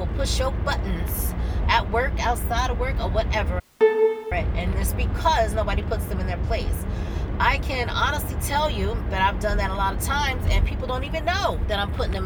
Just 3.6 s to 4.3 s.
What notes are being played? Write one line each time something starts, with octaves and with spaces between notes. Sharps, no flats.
A4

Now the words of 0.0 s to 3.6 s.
will push your buttons at work, outside of work, or whatever,